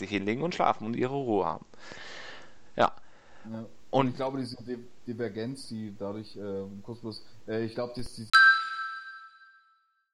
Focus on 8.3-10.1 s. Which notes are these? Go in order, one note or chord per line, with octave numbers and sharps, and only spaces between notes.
E6 G6